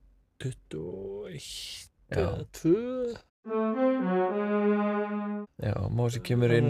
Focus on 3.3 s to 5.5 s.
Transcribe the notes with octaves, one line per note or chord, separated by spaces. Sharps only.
A3
C4
F#3
G#3